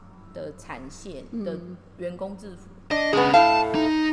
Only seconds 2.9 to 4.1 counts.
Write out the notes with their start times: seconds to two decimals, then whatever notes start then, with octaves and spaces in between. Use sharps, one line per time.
2.91 D4 D#5
3.13 G#3 B3 C#4 G#4
3.34 A2 A3 F5 A5
3.75 D#4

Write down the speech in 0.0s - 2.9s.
的产线的员工制服，